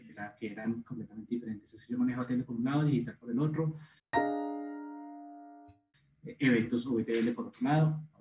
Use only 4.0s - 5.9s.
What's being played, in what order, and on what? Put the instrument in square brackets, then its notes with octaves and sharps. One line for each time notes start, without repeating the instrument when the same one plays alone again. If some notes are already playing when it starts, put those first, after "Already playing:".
[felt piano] D4 G#4 D#5 F5 A#5 A#6